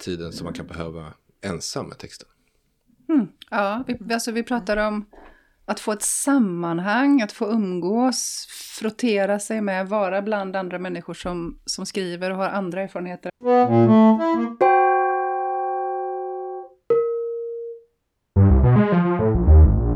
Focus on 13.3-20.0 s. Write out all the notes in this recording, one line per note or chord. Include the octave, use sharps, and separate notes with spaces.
B3
A#2
A3
E4
A#3
F#4 C5 G5
A#4
G2
C2
B2
G#3
F3
F3
A2
A#1
D#2
G#1
A#1